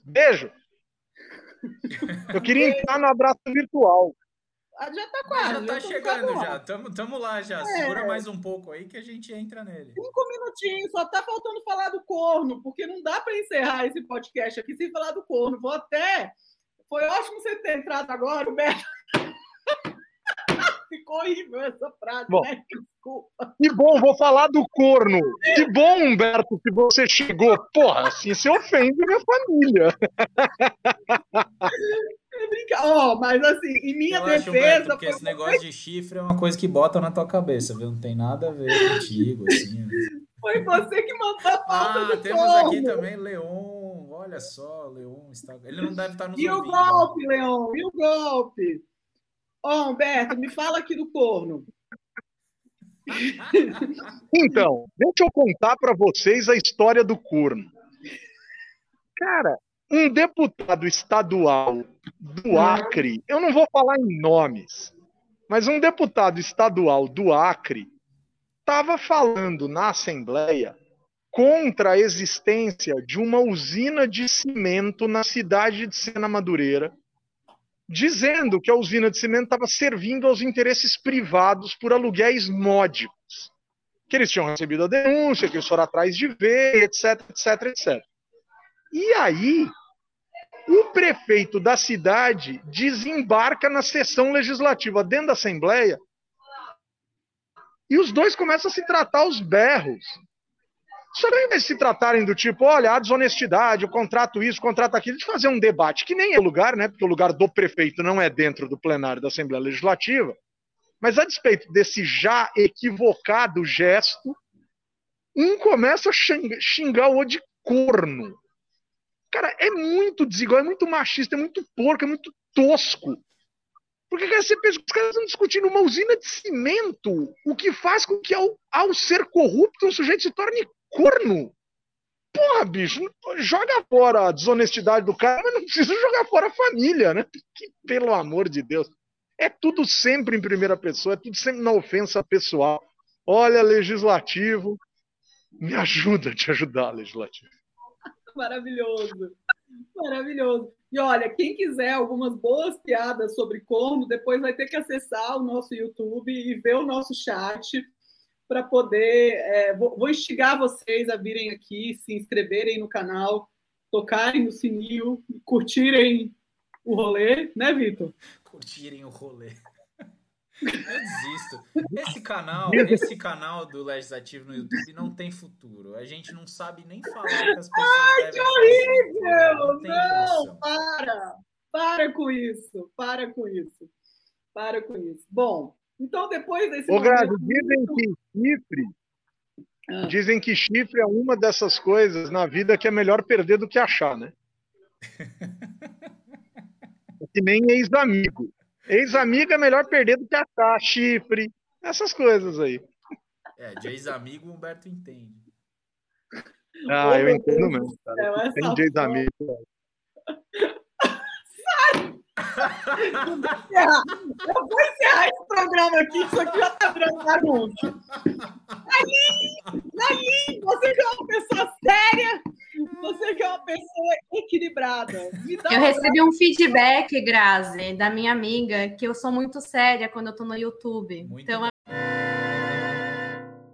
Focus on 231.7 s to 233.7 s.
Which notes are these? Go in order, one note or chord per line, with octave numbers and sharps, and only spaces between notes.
A#2 D3 C4 B4 F5 A6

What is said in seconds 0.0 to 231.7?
Beijo. Eu queria entrar no abraço virtual. Ah, já tá quase. já tá já chegando já. Tamo, tamo lá já. É. Segura mais um pouco aí que a gente entra nele. Cinco minutinhos, só tá faltando falar do corno, porque não dá para encerrar esse podcast aqui sem falar do corno. Vou até foi ótimo você ter entrado agora, Humberto. Ficou horrível essa frase, bom, né? Desculpa. Que bom, vou falar do corno. Que bom, Humberto, que você chegou. Porra, assim você ofende minha família. É brincar. Oh, mas assim, em minha Eu defesa. Acho, Humberto, porque esse negócio de chifre é uma coisa que bota na tua cabeça, viu? Não tem nada a ver contigo, assim. Foi você que mandou a pauta Ah, temos corno. aqui também Leon olha só, Leon está. Ele não deve estar nos E ouvindo. o golpe, Leon? E o golpe? Ô, oh, Humberto, me fala aqui do corno. Então, deixa eu contar para vocês a história do corno. Cara, um deputado estadual do Acre, eu não vou falar em nomes, mas um deputado estadual do Acre estava falando na Assembleia contra a existência de uma usina de cimento na cidade de Sena Madureira, dizendo que a usina de cimento estava servindo aos interesses privados por aluguéis módicos. Que eles tinham recebido a denúncia, que eles foram atrás de ver, etc, etc, etc. E aí, o prefeito da cidade desembarca na sessão legislativa dentro da Assembleia e os dois começam a se tratar aos berros. Invés de se tratarem do tipo, olha, a desonestidade, o contrato isso, o contrato aquilo, de fazer um debate, que nem é lugar, né? Porque o lugar do prefeito não é dentro do plenário da Assembleia Legislativa, mas a despeito desse já equivocado gesto, um começa a xingar o outro de corno. Cara, é muito desigual, é muito machista, é muito porco, é muito tosco. Porque você pensa que os caras estão discutindo uma usina de cimento, o que faz com que, ao, ao ser corrupto, um sujeito se torne corno. Porra, bicho, joga fora a desonestidade do cara, mas não precisa jogar fora a família, né? Que, pelo amor de Deus. É tudo sempre em primeira pessoa, é tudo sempre na ofensa pessoal. Olha, legislativo, me ajuda a te ajudar, legislativo. Maravilhoso, maravilhoso. E olha, quem quiser algumas boas piadas sobre corno, depois vai ter que acessar o nosso YouTube e ver o nosso chat para poder. É, vou, vou, instigar vocês a virem aqui, se inscreverem no canal, tocarem no sininho, curtirem o rolê, né, Vitor? Curtirem o rolê. Eu desisto. Esse canal, esse canal do Legislativo no YouTube não tem futuro. A gente não sabe nem falar que as pessoas Ai, que horrível! Não, não para! Para com isso, para com isso. Para com isso. Bom, então depois desse Ô, Grazi, momento dizem que chifre, Ah. dizem que chifre é uma dessas coisas na vida que é melhor perder do que achar, né? É que nem ex-amigo. Ex-amigo é melhor perder do que achar, chifre, essas coisas aí. É, de ex-amigo o Humberto entende. Ah, eu entendo mesmo, cara. céu, essa Tem de ex-amigo. encerrar. Eu vou encerrar esse programa aqui, isso aqui já tá virando bagunça. Nalim, Nalim, você que é uma pessoa séria, você que é uma pessoa equilibrada. Eu um recebi um feedback, Grazi, da minha amiga, que eu sou muito séria quando eu tô no YouTube. Muito então bem.